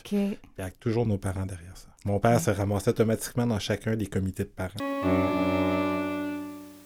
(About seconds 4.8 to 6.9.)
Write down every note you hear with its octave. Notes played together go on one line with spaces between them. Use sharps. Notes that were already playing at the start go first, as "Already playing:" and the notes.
Already playing: C#4
F#2 D4
F#2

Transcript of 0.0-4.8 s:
Puis avec toujours nos parents derrière ça. Mon père se ramassait automatiquement dans chacun des comités de parents.